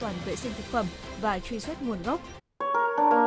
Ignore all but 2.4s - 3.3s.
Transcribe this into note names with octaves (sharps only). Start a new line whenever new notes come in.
C#5
A#4
D4
A#3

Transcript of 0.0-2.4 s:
toàn vệ sinh thực phẩm và truy xuất nguồn gốc.